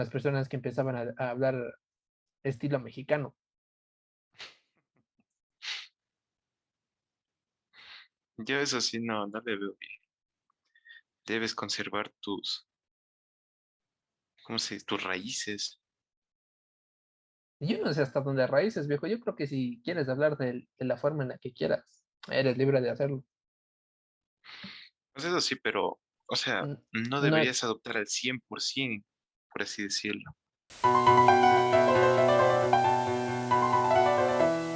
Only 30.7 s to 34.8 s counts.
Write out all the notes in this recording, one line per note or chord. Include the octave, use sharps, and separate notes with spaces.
B2 B5
C6
B2 B5
B5
B2 G5
F#5
B2
F#5
B2 E5
C5
B2
C5
B2 E5
D5
B2 C5
D5
B2
G5
B2 A5
B2
B2
B2 B5
C6
B2 B5
A5
E5
B2 F#5
D5
B2 C5
D5
E3 E5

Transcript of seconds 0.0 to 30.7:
las personas que empezaban a, a hablar estilo mexicano. Yo eso sí no, no le veo bien. Debes conservar tus, ¿cómo se dice? Tus raíces. Yo no sé hasta dónde raíces, viejo. Yo creo que si quieres hablar de, de la forma en la que quieras, eres libre de hacerlo. Pues eso sí, pero, o sea, no deberías adoptar al 100%, por así decirlo.